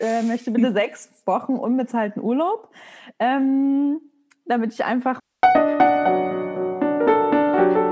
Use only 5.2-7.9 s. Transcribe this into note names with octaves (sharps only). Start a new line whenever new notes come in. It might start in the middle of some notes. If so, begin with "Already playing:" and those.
F#5
D4 D#5
D4 F#5
F#3 F#5
F#3
F#3
D4
A#4
D4 A4
D4
F#4
F#3 G4
A4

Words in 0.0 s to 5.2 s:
äh, möchte bitte sechs Wochen unbezahlten Urlaub, ähm, damit ich einfach